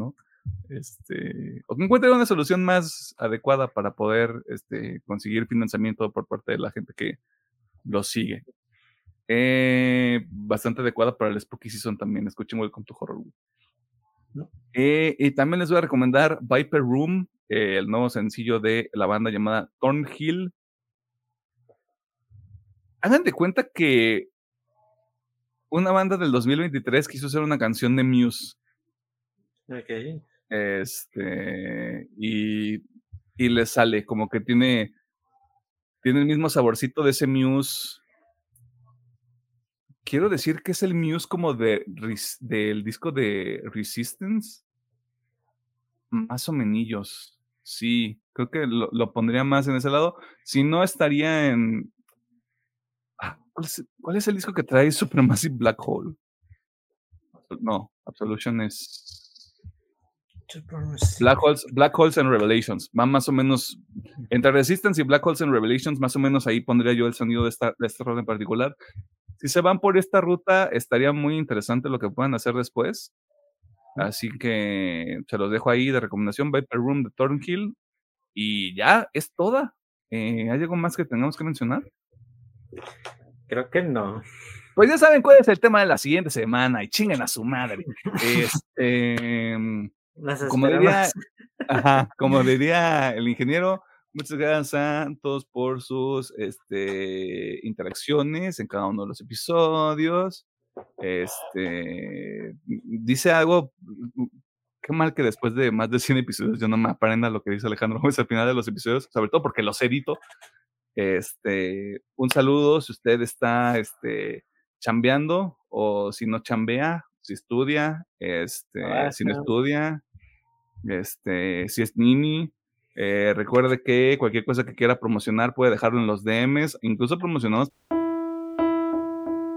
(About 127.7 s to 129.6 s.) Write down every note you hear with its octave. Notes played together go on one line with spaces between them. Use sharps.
E4
E4
E4
E4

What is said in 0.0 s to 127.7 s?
¿no? Este, o que encuentren una solución más adecuada para poder este, conseguir financiamiento por parte de la gente que los sigue. Eh, bastante adecuada para el Spooky Season también. Escuchen Welcome to Horror. Eh, y también les voy a recomendar Viper Room, eh, el nuevo sencillo de la banda llamada Thornhill. Hagan de cuenta que una banda del 2023 quiso hacer una canción de Muse. Ok. Este, y, y le sale como que tiene, tiene el mismo saborcito de ese Muse. Quiero decir que es el Muse como de, del disco de Resistance. Más o menos. Sí, creo que lo, lo pondría más en ese lado. Si no, estaría en, ¿Cuál es, el disco que trae Supremacy Black Hole? No, Absolution es. Black Holes, Black Holes and Revelations. Va más o menos. Entre Resistance y Black Holes and Revelations, más o menos ahí pondría yo el sonido de esta, de esta ruta en particular. Si se van por esta ruta, estaría muy interesante lo que puedan hacer después. Así que se los dejo ahí de recomendación: Viper Room de Thornhill. Y ya, es toda. Eh, ¿Hay algo más que tengamos que mencionar? Creo que no. Pues ya saben cuál es el tema de la siguiente semana y chinguen a su madre. Este, como, diría, como diría el ingeniero, muchas gracias a todos por sus este, interacciones en cada uno de los episodios. Este, dice algo, qué mal que después de más de 100 episodios yo no me aprenda lo que dice Alejandro Gómez al final de los episodios, sobre todo porque los edito este, un saludo si usted está este, chambeando o si no chambea, si estudia, este, ah, si no estudia, este, si es nini. Eh, recuerde que cualquier cosa que quiera promocionar puede dejarlo en los DMs, incluso promocionamos